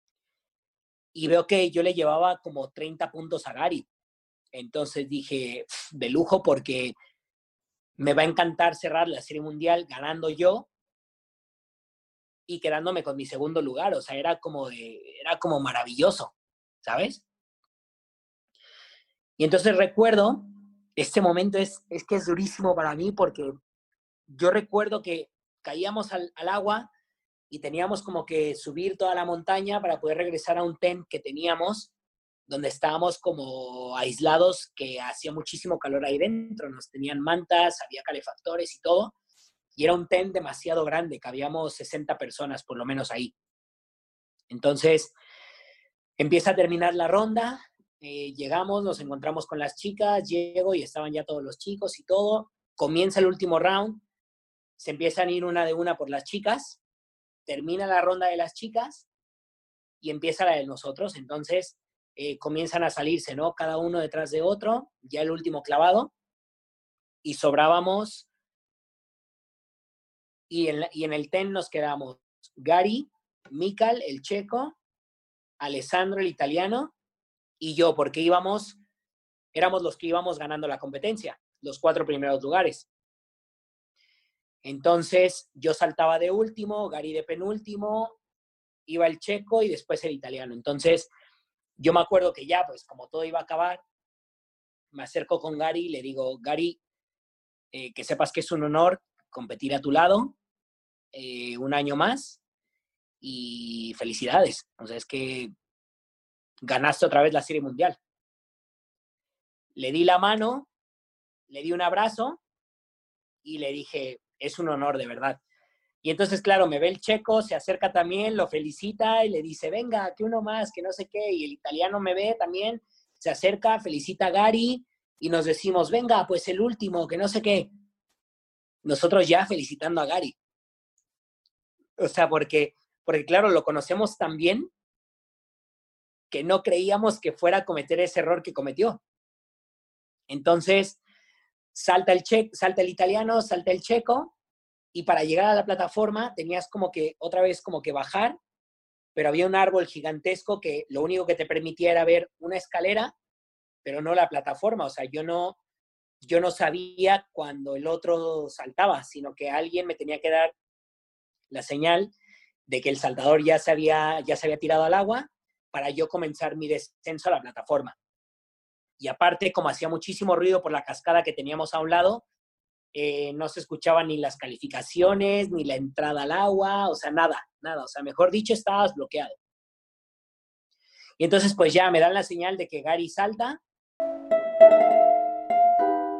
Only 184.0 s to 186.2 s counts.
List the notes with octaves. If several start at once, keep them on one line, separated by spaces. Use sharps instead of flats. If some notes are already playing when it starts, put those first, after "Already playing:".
Already playing: C#4 E4 E5
E5
D#4 F#4 A4 E5
E5
F5
F5
F5
D#4 G4 B4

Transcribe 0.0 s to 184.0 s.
Y veo que yo le llevaba como 30 puntos a Gary. Entonces dije, de lujo, porque me va a encantar cerrar la Serie Mundial ganando yo y quedándome con mi segundo lugar. O sea, era como, era como maravilloso, ¿sabes? Y entonces recuerdo, este momento es, es que es durísimo para mí porque yo recuerdo que caíamos al, agua y teníamos como que subir toda la montaña para poder regresar a un tent que teníamos donde estábamos como aislados, que hacía muchísimo calor ahí dentro, nos tenían mantas, había calefactores y todo, y era un tent demasiado grande, cabíamos 60 personas por lo menos ahí. Entonces, empieza a terminar la ronda, eh, llegamos, nos encontramos con las chicas, llego y estaban ya todos los chicos y todo, comienza el último round, se empiezan a ir una de una por las chicas, termina la ronda de las chicas y empieza la de nosotros, entonces eh, comienzan a salirse, ¿no? Cada uno detrás de otro, ya el último clavado, y sobrábamos, y en, y en el ten nos quedamos Gary, Mikal, el checo, Alessandro, el italiano, y yo, porque íbamos, éramos los que íbamos ganando la competencia, los cuatro primeros lugares. Entonces yo saltaba de último, Gary de penúltimo, iba el checo y después el italiano. Entonces yo me acuerdo que ya, pues como todo iba a acabar, me acerco con Gary y le digo, Gary, eh, que sepas que es un honor competir a tu lado eh, un año más y felicidades. O sea, es que ganaste otra vez la Serie Mundial. Le di la mano, le di un abrazo y le dije, es un honor de verdad. Y entonces, claro, me ve el checo, se acerca también, lo felicita y le dice, venga, que uno más, que no sé qué. Y el italiano me ve también, se acerca, felicita a Gary y nos decimos, venga, pues el último, que no sé qué. Nosotros ya felicitando a Gary. O sea, porque, porque claro, lo conocemos tan bien que no creíamos que fuera a cometer ese error que cometió. Entonces, salta el, che salta el italiano, salta el checo, y para llegar a la plataforma tenías como que otra vez como que bajar, pero había un árbol gigantesco que lo único que te permitía era ver una escalera, pero no la plataforma, o sea, yo no yo no sabía cuando el otro saltaba, sino que alguien me tenía que dar la señal de que el saltador ya se había, ya se había tirado al agua para yo comenzar mi descenso a la plataforma. Y aparte, como hacía muchísimo ruido por la cascada que teníamos a un lado, eh, no se escuchaban ni las calificaciones, ni la entrada al agua, o sea, nada, nada, o sea, mejor dicho, estabas bloqueado. Y entonces, pues ya me dan la señal de que Gary salta,